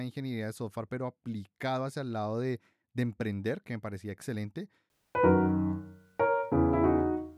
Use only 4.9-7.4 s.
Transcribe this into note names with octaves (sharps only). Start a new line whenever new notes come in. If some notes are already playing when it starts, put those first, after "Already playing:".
B4
F#2 D#3 F#4 A#4
A#4 C#5
E2 C#3 E3
E4
D#4 F#4